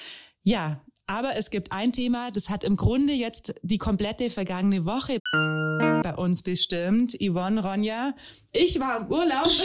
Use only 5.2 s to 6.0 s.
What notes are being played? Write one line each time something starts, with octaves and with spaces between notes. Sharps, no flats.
F#6
D#3 F6
A#3 D#4